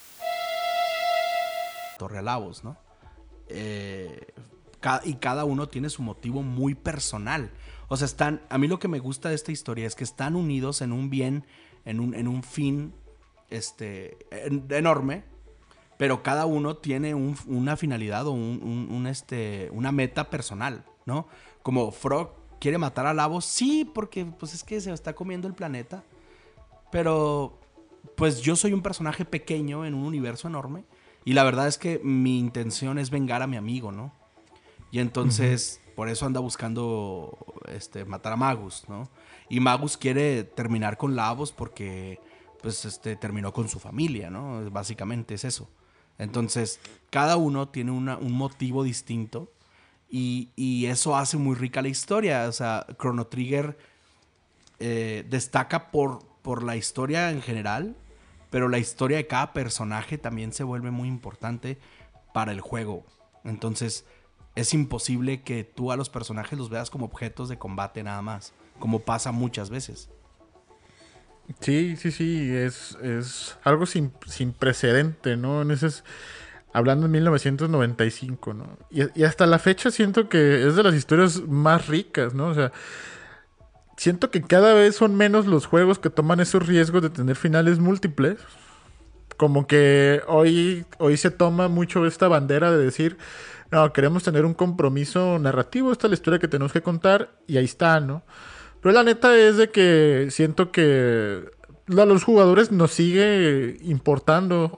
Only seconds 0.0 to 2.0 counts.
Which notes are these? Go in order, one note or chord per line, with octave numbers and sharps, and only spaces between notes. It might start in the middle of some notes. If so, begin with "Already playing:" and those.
E5 F5